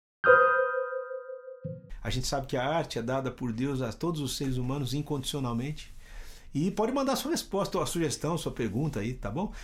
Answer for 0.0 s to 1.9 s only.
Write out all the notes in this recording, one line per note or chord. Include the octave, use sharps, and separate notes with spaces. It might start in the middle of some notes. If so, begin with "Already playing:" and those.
B4 C5 D#6 F6 G6